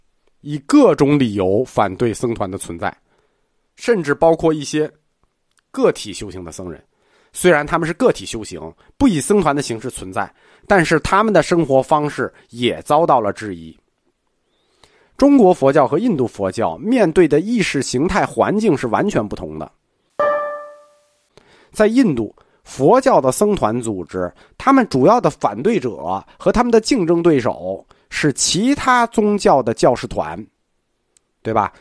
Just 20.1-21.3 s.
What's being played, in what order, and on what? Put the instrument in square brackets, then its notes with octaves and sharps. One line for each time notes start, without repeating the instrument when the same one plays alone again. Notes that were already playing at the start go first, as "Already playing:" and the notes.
[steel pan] D5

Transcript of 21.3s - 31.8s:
在印度，佛教的僧团组织，他们主要的反对者和他们的竞争对手是其他宗教的教士团。对吧？